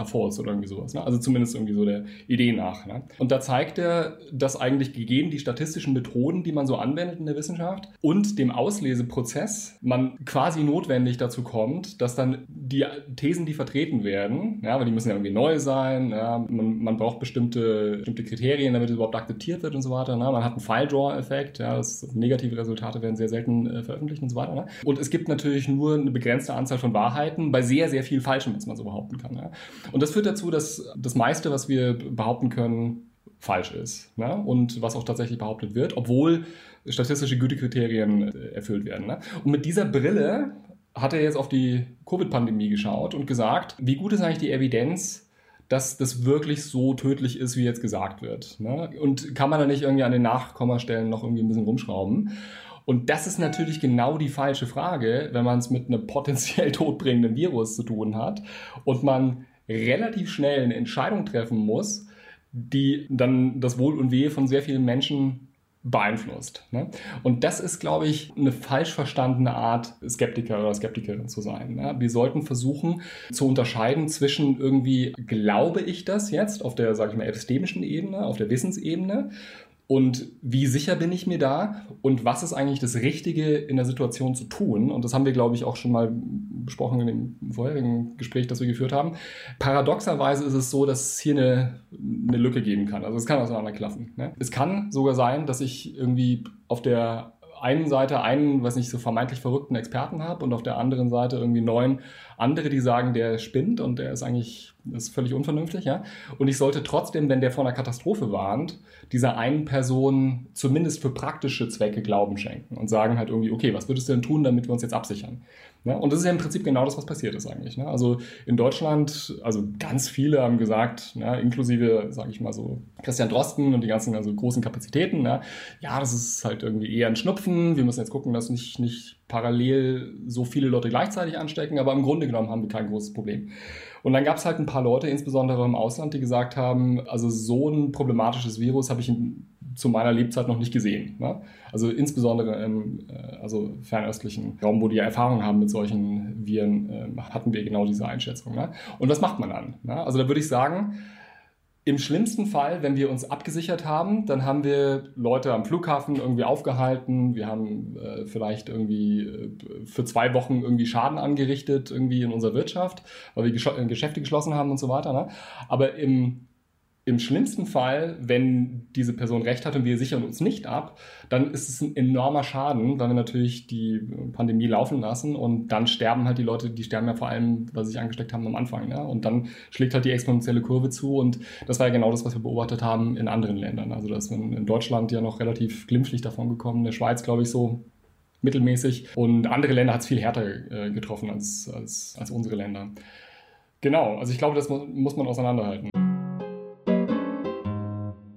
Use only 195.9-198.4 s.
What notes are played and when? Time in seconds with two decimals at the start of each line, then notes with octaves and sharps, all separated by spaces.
195.94 C#3 F#3 B4
196.40 G#4 C5 G#5
196.87 F#3 A#3 G4 B4 C#5 D#5
197.08 A3 C#4 D4 B4 C5
197.44 E4 G4 C5
197.65 G#2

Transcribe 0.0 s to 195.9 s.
are false oder irgendwie sowas. Ne? Also zumindest irgendwie so der Idee nach. Ne? Und da zeigt er, dass eigentlich gegeben die statistischen Methoden, die man so anwendet in der Wissenschaft und dem Ausleseprozess man quasi notwendig dazu kommt, dass dann die Thesen, die vertreten werden, ja, weil die müssen ja irgendwie neu sein, ja, man, man braucht bestimmte, bestimmte Kriterien, damit es überhaupt akzeptiert wird und so weiter. Ne? Man hat einen File-Draw-Effekt, ja, negative Resultate werden sehr selten äh, veröffentlicht und so weiter. Ne? Und es gibt natürlich nur eine begrenzte Anzahl von Wahrheiten bei sehr, sehr viel Falschem, was man so behaupten kann. Ja? Und das führt dazu, dass das meiste, was wir behaupten können, falsch ist. Ne? Und was auch tatsächlich behauptet wird, obwohl statistische Gütekriterien äh, erfüllt werden. Ne? Und mit dieser Brille hat er jetzt auf die Covid-Pandemie geschaut und gesagt, wie gut ist eigentlich die Evidenz, dass das wirklich so tödlich ist, wie jetzt gesagt wird. Ne? Und kann man da nicht irgendwie an den Nachkommastellen noch irgendwie ein bisschen rumschrauben? Und das ist natürlich genau die falsche Frage, wenn man es mit einem potenziell todbringenden Virus zu tun hat und man relativ schnell eine Entscheidung treffen muss, die dann das Wohl und Wehe von sehr vielen Menschen beeinflusst. Ne? Und das ist, glaube ich, eine falsch verstandene Art, Skeptiker oder Skeptikerin zu sein. Ne? Wir sollten versuchen zu unterscheiden zwischen irgendwie, glaube ich das jetzt auf der, sage ich mal, epistemischen Ebene, auf der Wissensebene und wie sicher bin ich mir da und was ist eigentlich das Richtige in der Situation zu tun? Und das haben wir, glaube ich, auch schon mal besprochen in dem vorherigen Gespräch, das wir geführt haben. Paradoxerweise ist es so, dass es hier eine, eine Lücke geben kann. Also es kann auseinanderklaffen. Ne? Es kann sogar sein, dass ich irgendwie auf der einen Seite einen, was nicht so vermeintlich verrückten Experten habe und auf der anderen Seite irgendwie neun andere, die sagen, der spinnt und der ist eigentlich ist völlig unvernünftig, ja. Und ich sollte trotzdem, wenn der vor einer Katastrophe warnt, dieser einen Person zumindest für praktische Zwecke Glauben schenken und sagen halt irgendwie, okay, was würdest du denn tun, damit wir uns jetzt absichern? Ja, und das ist ja im Prinzip genau das, was passiert ist eigentlich. Ne? Also in Deutschland, also ganz viele haben gesagt, ne, inklusive, sage ich mal so, Christian Drosten und die ganzen also großen Kapazitäten, ne, ja, das ist halt irgendwie eher ein Schnupfen. Wir müssen jetzt gucken, dass nicht, nicht parallel so viele Leute gleichzeitig anstecken, aber im Grunde genommen haben wir kein großes Problem. Und dann gab es halt ein paar Leute, insbesondere im Ausland, die gesagt haben, also so ein problematisches Virus habe ich zu meiner Lebzeit noch nicht gesehen. Ne? Also insbesondere im äh, also fernöstlichen Raum, wo die Erfahrung haben mit solchen Viren, äh, hatten wir genau diese Einschätzung. Ne? Und was macht man dann? Ne? Also da würde ich sagen, im schlimmsten Fall, wenn wir uns abgesichert haben, dann haben wir Leute am Flughafen irgendwie aufgehalten. Wir haben äh, vielleicht irgendwie äh, für zwei Wochen irgendwie Schaden angerichtet irgendwie in unserer Wirtschaft, weil wir Gesch Geschäfte geschlossen haben und so weiter. Ne? Aber im im schlimmsten Fall, wenn diese Person recht hat und wir sichern uns nicht ab, dann ist es ein enormer Schaden, weil wir natürlich die Pandemie laufen lassen und dann sterben halt die Leute, die sterben ja vor allem, weil sie sich angesteckt haben am Anfang. Ne? Und dann schlägt halt die exponentielle Kurve zu und das war ja genau das, was wir beobachtet haben in anderen Ländern. Also da ist in Deutschland ja noch relativ glimpflich davon gekommen, in der Schweiz glaube ich so mittelmäßig und andere Länder hat es viel härter äh, getroffen als, als, als unsere Länder. Genau, also ich glaube, das muss man auseinanderhalten.